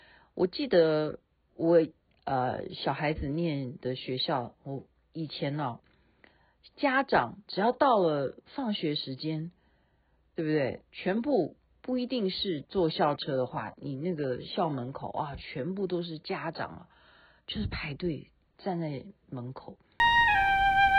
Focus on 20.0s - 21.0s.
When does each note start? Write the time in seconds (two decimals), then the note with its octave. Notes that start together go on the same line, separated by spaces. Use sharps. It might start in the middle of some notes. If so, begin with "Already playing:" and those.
Already playing: A#5
20.28 G#5
20.35 G5